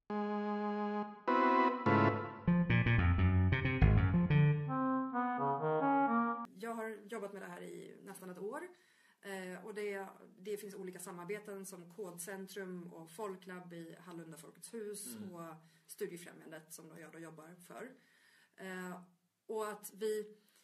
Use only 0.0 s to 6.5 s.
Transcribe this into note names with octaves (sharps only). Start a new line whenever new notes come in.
G#3
B3 C4 E4 F#4 B4
G#2 C#3 A3 E4 F4 B4
F3
A#2
A#2
F2
F#2
C3
C3
G#1
F#2
F3
D3
C4
B3
C#3
D#3
C#4
A#3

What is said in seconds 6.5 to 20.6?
jag har jobbat med det här i nästan ett år. Eh, och det, det, finns olika samarbeten som Kodcentrum och Folklab i Hallunda Folkets hus mm. och Studiefrämjandet som jag då jobbar för. Eh, och att vi,